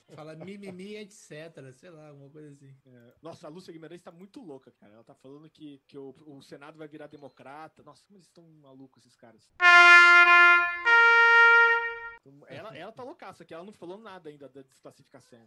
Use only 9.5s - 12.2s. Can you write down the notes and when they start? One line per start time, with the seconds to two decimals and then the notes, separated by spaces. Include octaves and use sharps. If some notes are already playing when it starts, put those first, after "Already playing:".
9.62 F4
10.25 F4
10.87 A#4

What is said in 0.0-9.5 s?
Fala mimimi, etc. Sei lá, alguma coisa assim. É. Nossa, a Lúcia Guimarães tá muito louca, cara. Ela tá falando que, que o, o Senado vai virar democrata. Nossa, como eles estão malucos, esses caras.